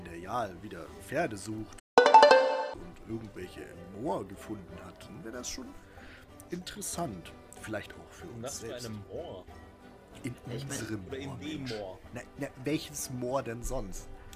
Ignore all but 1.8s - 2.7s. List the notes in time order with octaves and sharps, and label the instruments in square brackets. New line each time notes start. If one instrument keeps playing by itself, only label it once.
[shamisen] B4
D5
A5
D5
C5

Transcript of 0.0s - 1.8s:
der Jarl wieder Pferde sucht